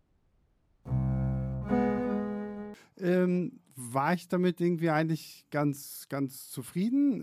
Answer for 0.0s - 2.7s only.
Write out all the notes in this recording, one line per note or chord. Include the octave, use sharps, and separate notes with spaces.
C2 C3
G#3 B3
G#3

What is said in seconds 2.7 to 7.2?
Ähm, war ich damit irgendwie eigentlich ganz, ganz zufrieden.